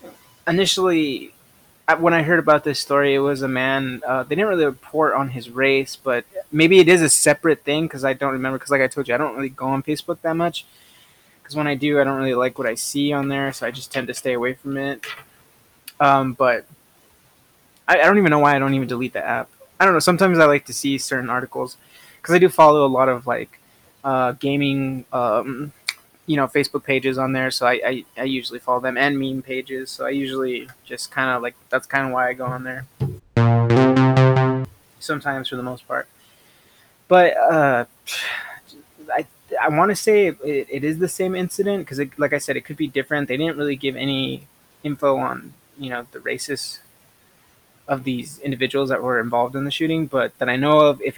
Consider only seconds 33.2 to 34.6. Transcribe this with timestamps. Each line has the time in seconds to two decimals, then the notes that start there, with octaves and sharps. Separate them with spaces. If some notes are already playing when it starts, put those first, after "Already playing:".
33.37 A#2
33.70 A#2
33.76 C3
33.96 C3
34.17 C3
34.36 C3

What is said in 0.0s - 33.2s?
initially, when I heard about this story, it was a man. Uh, they didn't really report on his race, but maybe it is a separate thing because I don't remember. Because, like I told you, I don't really go on Facebook that much. Because when I do, I don't really like what I see on there, so I just tend to stay away from it. Um, but I, I don't even know why I don't even delete the app. I don't know. Sometimes I like to see certain articles because I do follow a lot of like uh, gaming, um, you know, Facebook pages on there. So I, I, I usually follow them and meme pages. So I usually just kind of like that's kind of why I go on there.